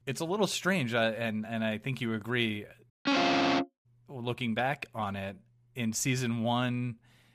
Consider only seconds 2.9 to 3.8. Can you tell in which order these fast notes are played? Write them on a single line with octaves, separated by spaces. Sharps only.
C#4 C4 F4